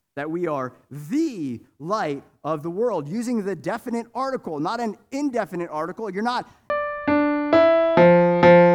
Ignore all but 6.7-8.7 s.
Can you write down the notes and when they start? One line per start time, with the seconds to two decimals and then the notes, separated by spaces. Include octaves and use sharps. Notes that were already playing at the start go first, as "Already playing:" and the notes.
Already playing: D5
7.08 D4
7.53 E4
7.97 F3
8.43 F3